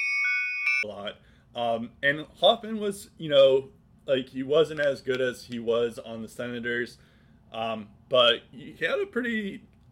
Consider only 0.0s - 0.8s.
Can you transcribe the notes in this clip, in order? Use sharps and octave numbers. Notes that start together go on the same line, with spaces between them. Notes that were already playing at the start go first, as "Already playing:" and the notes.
Already playing: D6 C#7 D#7
F#6
D6 D7 E7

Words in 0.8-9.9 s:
lot. Um, and Hoffman was, you know, like he wasn't as good as he was on the Senators, um, but he had a pretty